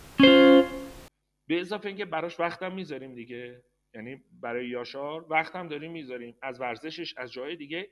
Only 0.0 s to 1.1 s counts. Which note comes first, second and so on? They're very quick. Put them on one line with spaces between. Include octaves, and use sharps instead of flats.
C#4 C5 F4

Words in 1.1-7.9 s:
به اضافه اینکه براش وقتم می‌ذاریم دیگه. یعنی برای یاشار وقت هم داریم می‌ذاریم. از ورزشش از جای دیگه.